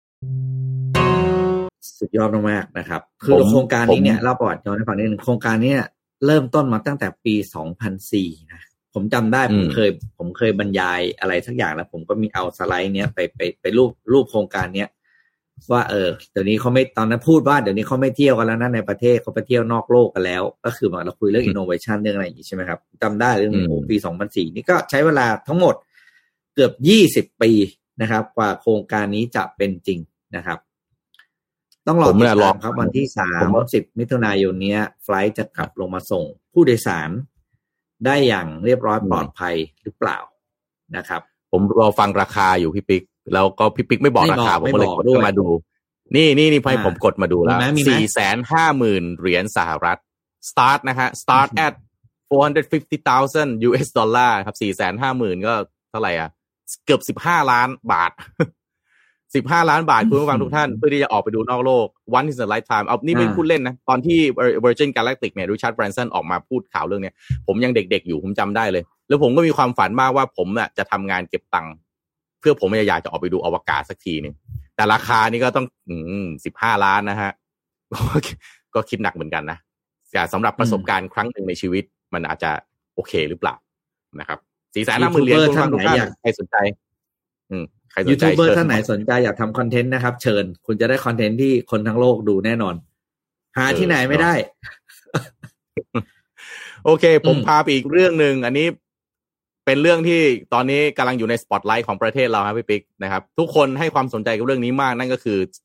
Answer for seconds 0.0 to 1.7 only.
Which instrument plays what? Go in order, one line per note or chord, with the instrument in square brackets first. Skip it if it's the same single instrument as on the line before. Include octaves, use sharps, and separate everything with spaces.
[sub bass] C3
[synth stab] E2 [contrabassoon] F#3 [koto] C5 C#5 D#5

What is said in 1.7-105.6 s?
สุดยอดมากๆนะครับ คือผมโครงการนี้เนี่ยผมเล่าประวัติย้อนให้ฟังนิดนึงโครงการเนี้เริ่มต้นมาตั้งแต่ปี 2004 นะ ผมจำได้ผมเคย ผมเคยบรรยายอะไรสักอย่างแล้ว ผมก็มีเอาสไลด์เนี้ยไปไปไปรูปรูปโครงการเนี้ย ว่าเออเดี๋ยวนี้เขาไม่ตอนนั้นพูดว่าเดี๋ยวนี้เขาไม่เที่ยวกันแล้วนะในประเทศเขาไปเที่ยวนอกโลกกันแล้ว ก็คือมาเราคุยเรื่อง innovation เรื่องอะไรอย่างงี้ใช่ไหมครับจำได้เรื่องนี้โอ้ปี2004นี่ก็ใช้เวลาทั้งหมด เกือบ 20ปี นะครับ กว่าโครงการนี้จะเป็นจริงนะครับต้องรอผมติดเนี่ยรอตามครับวันที่สาผมมว่าสิบมิถุนายนเนี้ยไฟลท์จะกลับลงมาส่ง ผู้โดยสารได้อย่างเรียบร้อยปลอดภัยหรือเปล่านะครับ ผมรอฟังราคาอยู่พี่ปิ๊กแล้วก็พี่ปิ๊กไม่บอกไม่ราบอกคาผมก็เลยไม่บอกกดด้วยเข้ามาดูนี่นี่นี่ให้อ่าผมกดมาดูแล้วมีไหมมีไหมสี่แสนห้าหมื่นเหรียญสหรัฐ start นะฮะ start at 450,000 US ดอลลาร์ครับสี่แสนห้าหมื่นก็ เท่าไหร่อะเกือบสิบห้าล้านบาท สิบห้าล้านบาทคุณผู้ฟังทุกท่าน เพื่อที่จะออกไปดูนอกโลก one is a lifetime เอานี่ไม่อ่าพูดเล่นนะ ตอนที่ Virgin Galactic เนี่ยริชาร์ดแบรนสันออกมาพูดข่าวเรื่องเนี้ย ผมยังเด็กๆอยู่ผมจำได้เลย แล้วผมก็มีความฝันมากว่าผมน่ะจะทำงานเก็บตังค์เพื่อผมอยากจะออกไปดูอวกาศสักทีหนึงแต่ราคานี่ก็ต้องสิบห้าล้านนะฮะก็คิดหนักเหมือนกันนะแต่สำหรับประสบการณ์ครั้งหนึ่งในชีวิต มันอาจจะโอเคหรือเปล่านะครับสี่แสนห้าหมื่นเหรียญคุณผู้ฟังทุกท่านใครสนใจอืมใครสนใจทูบ เชิญท่านไหนสนใจอยากทำคอนเทนต์นะครับ เชิญ คุณจะได้คอนเทนต์ที่คนทั้งโลกดูแน่นอนหาที่ไหนไม่ได้โอเค ผมอืมพาไปอีกเรื่องหนึ่งอันนี้เป็นเรื่องที่ตอนนี้กำลังอยู่ในสปอตไลท์ของประเทศเราครับพี่ปิ๊กนะครับ ทุกคนให้ความสนใจกับเรื่องนี้มากนั่นก็คือ